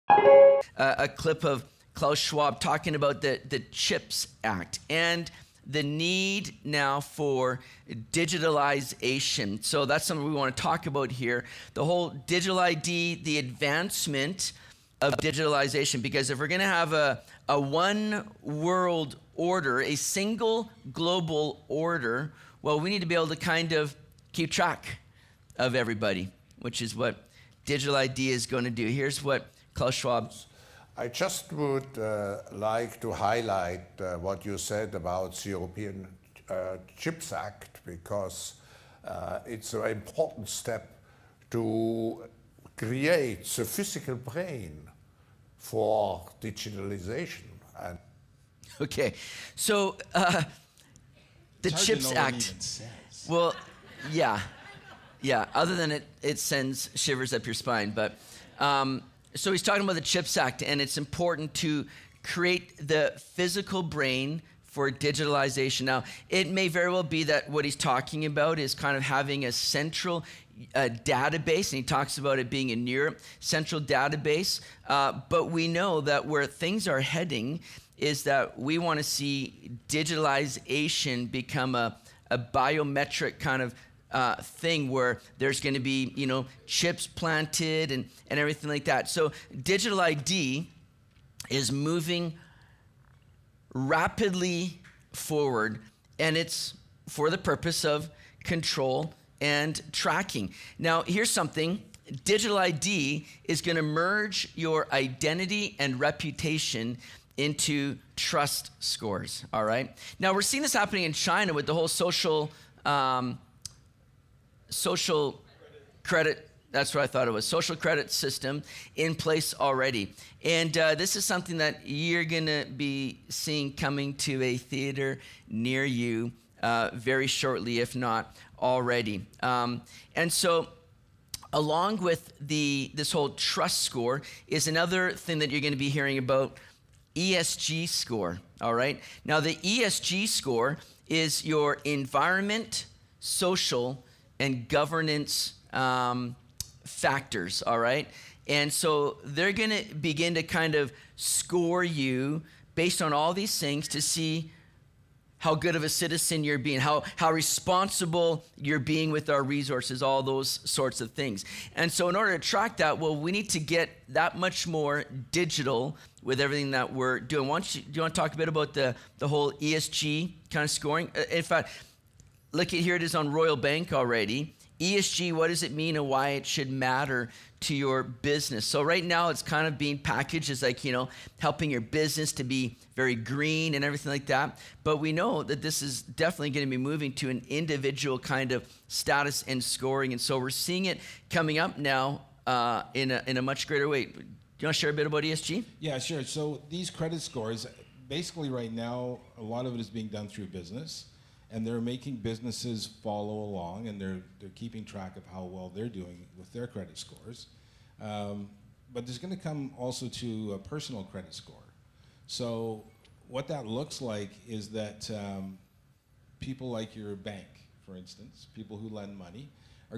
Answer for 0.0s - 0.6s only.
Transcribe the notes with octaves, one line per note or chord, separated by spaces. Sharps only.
G#5
G#4
C#5